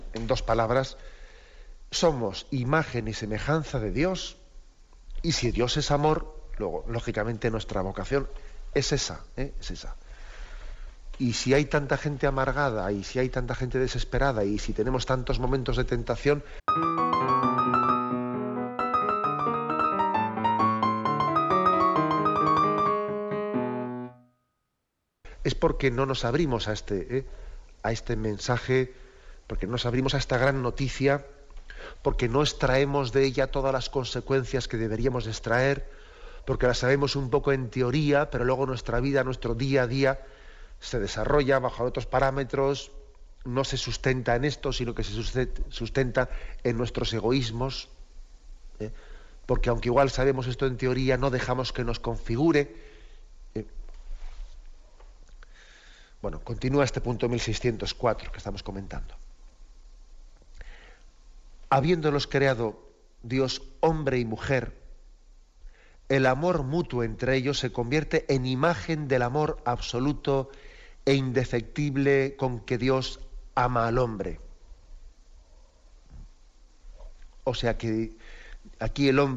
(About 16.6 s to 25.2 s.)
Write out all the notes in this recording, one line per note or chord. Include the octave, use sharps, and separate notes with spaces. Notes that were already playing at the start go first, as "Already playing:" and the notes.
D#6
E3
D6
B3 C#6
C6
C3
C#6
B2 D6
D#6
B2
E6
D6
B2 D#6
B2
G#3
B3
B3 E6
D#6
G#3
E6
D3 D#6
D6
A#3
D#6
D#4 E6
E6
D#6
G3
A#5
A2 A5
A2
A#5
A2 C#6
A2 C6
D3 C6
C6
E4
D#6
F#3 D6
D#6
E4
C#6
D#3 C6
C6
G#3
D#6
D6
D#3
C#6
D6
G#3
D6
G#3 C#6
G#3
G#3
B2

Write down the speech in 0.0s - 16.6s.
en dos palabras, somos imagen y semejanza de Dios y si Dios es amor, luego, lógicamente nuestra vocación es esa, es esa. Y si hay tanta gente amargada y si hay tanta gente desesperada y si tenemos tantos momentos de tentación,